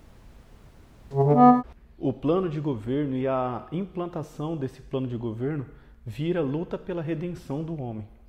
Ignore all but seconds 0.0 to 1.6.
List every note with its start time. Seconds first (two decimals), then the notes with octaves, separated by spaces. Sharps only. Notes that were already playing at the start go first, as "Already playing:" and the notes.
1.13 C#3
1.23 D3
1.33 B3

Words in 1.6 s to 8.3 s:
O plano de governo e a implantação desse plano de governo vira luta pela redenção do homem.